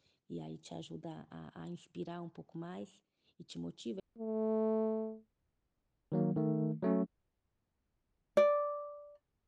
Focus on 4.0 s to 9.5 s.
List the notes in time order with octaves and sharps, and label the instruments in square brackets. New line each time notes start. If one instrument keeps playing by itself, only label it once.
[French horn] A3
[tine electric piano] D#3 F#3 A#3
D#3 A3
F#3 A3 C#4
[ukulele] D5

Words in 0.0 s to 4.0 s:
e aí te ajuda a, a, inspirar um pouco mais e te motiva.